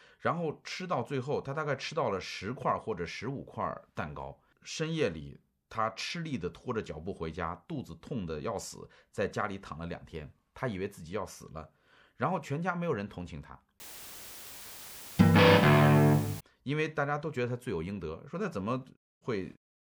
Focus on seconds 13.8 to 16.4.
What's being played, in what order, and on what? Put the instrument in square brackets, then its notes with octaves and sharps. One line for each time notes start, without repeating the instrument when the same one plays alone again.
[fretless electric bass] G2 E3 A#3
[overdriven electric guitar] G#2 B4
[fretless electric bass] G#1 [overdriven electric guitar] D2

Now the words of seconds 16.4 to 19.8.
因为大家都觉得他罪有应得，说他怎么会